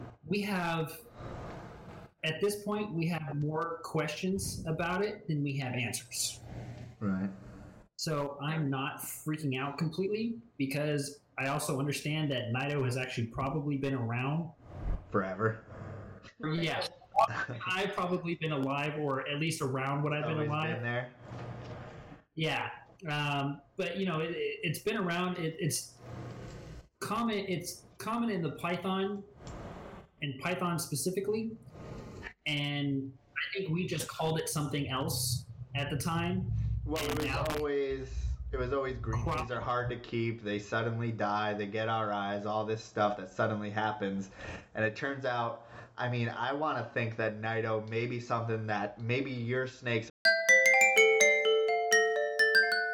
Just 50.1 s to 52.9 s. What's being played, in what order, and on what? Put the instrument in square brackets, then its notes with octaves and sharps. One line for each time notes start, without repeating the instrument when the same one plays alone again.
[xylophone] E5 G6
C5 B6
C7
G5
D7
A4 C#7
D5 C7
A4
F5
A4 A#6
D5
A4 A6
G6
F5
F#6